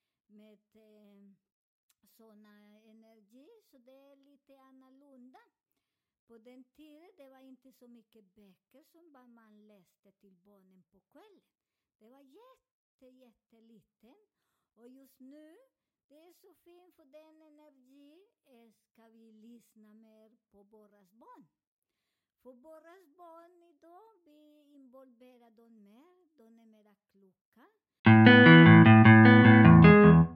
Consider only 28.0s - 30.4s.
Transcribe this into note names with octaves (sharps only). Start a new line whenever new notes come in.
A2
B3
E3
A2
A2
A2
B3
A2
E2
G#3
E2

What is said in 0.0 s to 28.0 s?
med sådana såna energi, så det är lite annorlunda. På den tiden det var inte så mycket böcker som man läste till barnen på kvällen. Det var jätte, jätteliten. Och just nu, det är så fint för den energi eh, ska vi lyssna mer på våra barn. För våra barn idag, vi involverar dem mer, de är mera kloka.